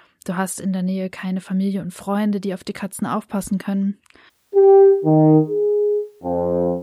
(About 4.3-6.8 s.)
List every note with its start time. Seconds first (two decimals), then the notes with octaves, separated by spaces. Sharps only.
4.55 G4
5.05 D#3
5.50 G#4
6.24 F2